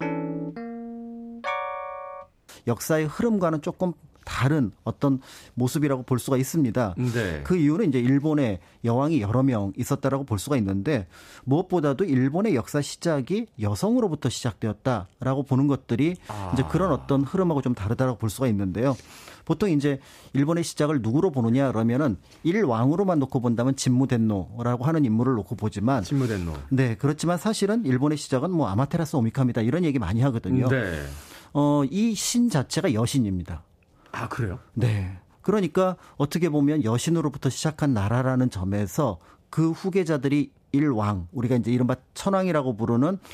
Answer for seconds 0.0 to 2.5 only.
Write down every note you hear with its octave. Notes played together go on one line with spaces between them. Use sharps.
E3 C#4 D4 A4
A#3
C#5 D5 F#5 A#5 C#6 D6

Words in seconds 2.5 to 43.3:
역사의 흐름과는 조금 다른 어떤 모습이라고 볼 수가 있습니다. 네. 그 이유는 이제 일본에 여왕이 여러 명 있었다라고 볼 수가 있는데 무엇보다도 일본의 역사 시작이 여성으로부터 시작되었다라고 보는 것들이 아. 이제 그런 어떤 흐름하고 좀 다르다라고 볼 수가 있는데요. 보통 이제 일본의 시작을 누구로 보느냐 그러면은 일왕으로만 놓고 본다면 진무덴노라고 하는 인물을 놓고 보지만 진무덴노. 네, 그렇지만 사실은 일본의 시작은 뭐 아마테라스 오미카입니다. 이런 얘기 많이 하거든요. 네. 어, 이 신 자체가 여신입니다. 아, 그래요? 네. 그러니까 어떻게 보면 여신으로부터 시작한 나라라는 점에서 그 후계자들이 일왕, 우리가 이제 이른바 천왕이라고 부르는